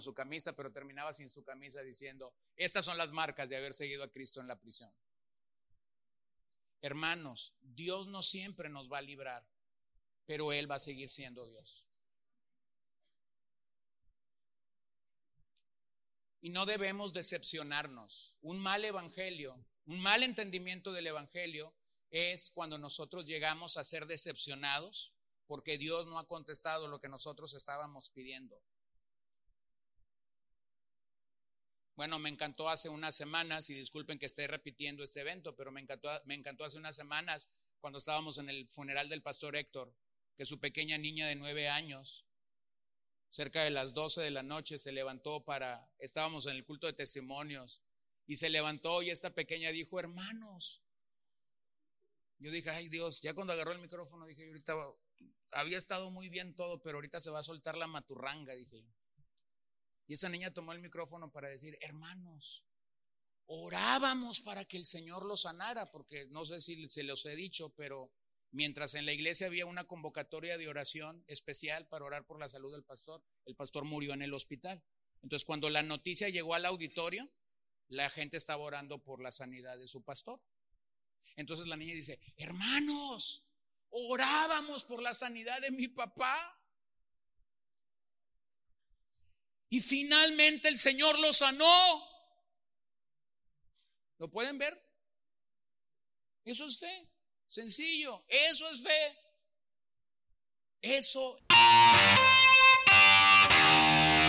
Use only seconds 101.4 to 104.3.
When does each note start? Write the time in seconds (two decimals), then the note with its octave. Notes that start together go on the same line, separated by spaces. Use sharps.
101.51 F4 A#5
101.94 G2 G3
102.17 C5
102.87 D4 G4
103.51 D#2